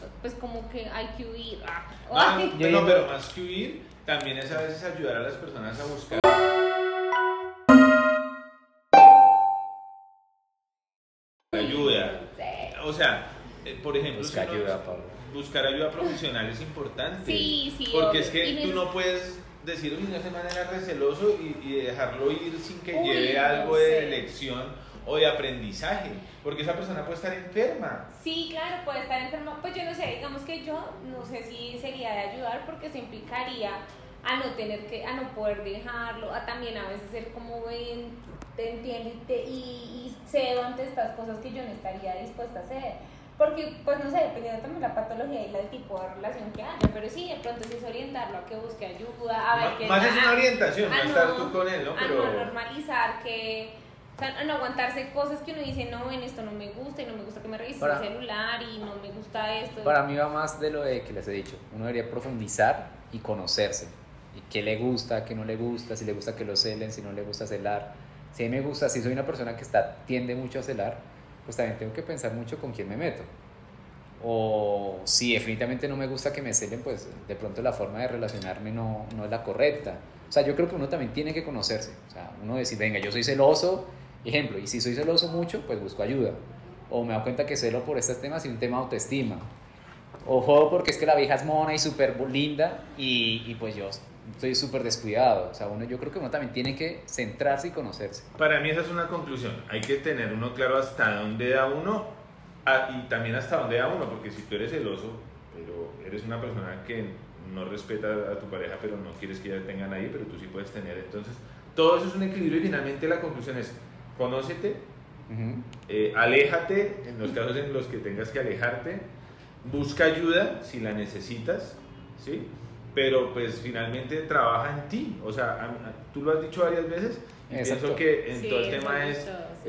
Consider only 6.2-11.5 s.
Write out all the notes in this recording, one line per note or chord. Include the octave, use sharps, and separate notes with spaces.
F#4 D5 E5 A5 D#6
B5 F#6
B3 C4 D#5 C6 F6
G5 A5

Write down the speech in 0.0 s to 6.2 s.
o- pues como que hay que huir. ah, No, pero más que huir, también es a veces ayudar a las personas a buscar